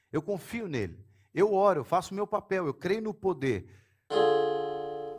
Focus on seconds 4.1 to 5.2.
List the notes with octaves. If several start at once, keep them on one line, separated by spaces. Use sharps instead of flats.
D3 F4 G#4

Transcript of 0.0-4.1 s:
Eu confio nele. Eu oro, eu faço o meu papel, eu creio no poder.